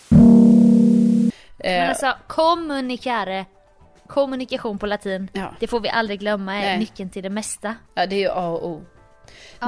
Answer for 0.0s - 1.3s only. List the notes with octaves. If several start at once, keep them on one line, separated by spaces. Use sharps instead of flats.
E3 G3 A#3